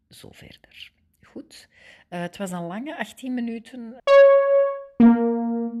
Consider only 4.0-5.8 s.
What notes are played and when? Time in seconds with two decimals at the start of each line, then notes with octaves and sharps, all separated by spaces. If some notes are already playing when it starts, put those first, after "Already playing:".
4.07 C#5
5.00 A#3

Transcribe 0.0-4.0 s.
zo verder. Goed. Uh, het was een lange 18 minuten.